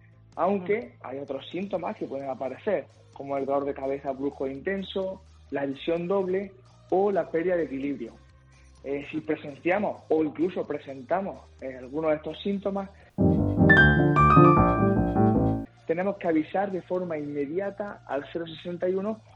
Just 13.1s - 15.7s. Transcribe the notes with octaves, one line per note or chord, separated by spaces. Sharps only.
F2 D#3 G3
G1
F2 D#3 G3
A6
D2 G6
D3 F3
D2 D6
D#6
D3 F3
D6
A#1
A2 G3
A#1
A2 G3
A1